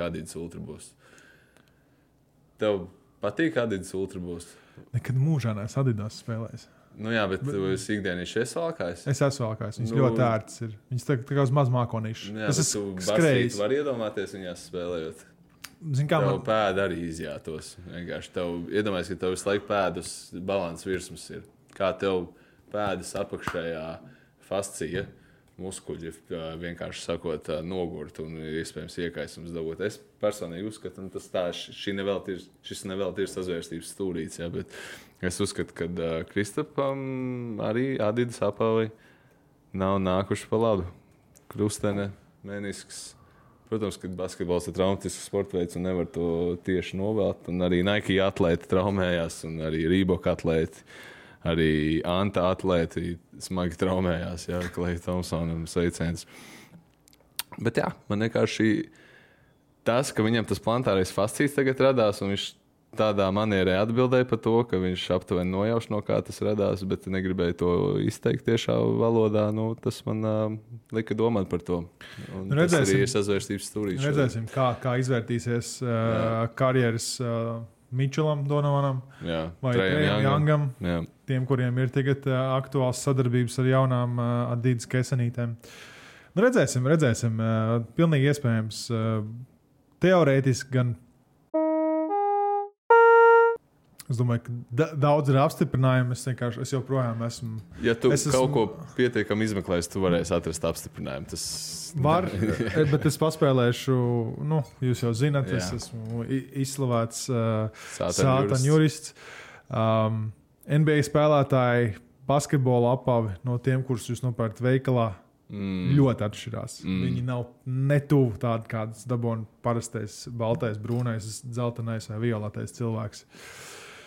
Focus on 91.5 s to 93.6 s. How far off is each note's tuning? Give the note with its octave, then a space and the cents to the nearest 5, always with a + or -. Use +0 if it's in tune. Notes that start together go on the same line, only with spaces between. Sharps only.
D#4 +25
G#4 -35
A#4 -15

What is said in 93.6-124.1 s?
Es domāju, ka da daudz ir apstiprinājumu. Es vienkārši es joprojām esmu. Ja tu Es es kaut esmu- ko pietiekami izmeklēsi, tu varēsi atrast apstiprinājumu. Tas Var, bet es paspēlēšu, nu, jūs jau zināt, es Jā. esmu i- izslavēts uh, Sātaņu sātaņu jurists. Um, NBA spēlētāji basketbola apavi no tiem, kurus jūs nopērkat veikalā, mm. ļoti atšķirās. Mm. Viņi nav netuvu tādi, kādas dabūna parastais, baltais, brūnais, dzeltenais vai violetais cilvēks.